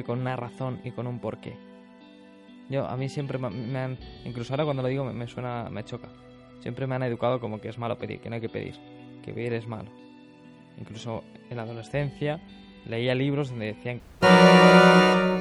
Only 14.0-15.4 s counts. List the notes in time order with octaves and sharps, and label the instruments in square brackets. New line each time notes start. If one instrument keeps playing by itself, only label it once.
[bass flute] F3 [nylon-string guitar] F#3 [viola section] D#4 A#4 D5 [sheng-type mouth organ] F#4 B4 F6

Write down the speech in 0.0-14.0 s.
con una razón y con un porqué. Yo, a mí siempre me han, incluso ahora cuando lo digo me, suena, me choca. Siempre me han educado como que es malo pedir, que no hay que pedir, que pedir es malo. Incluso en la adolescencia leía libros donde decían